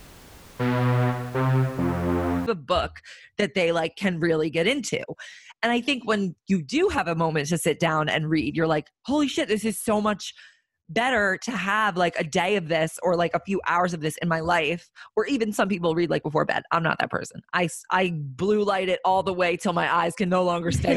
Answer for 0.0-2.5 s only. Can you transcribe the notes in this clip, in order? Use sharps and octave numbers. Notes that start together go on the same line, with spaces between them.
B2
C3
F2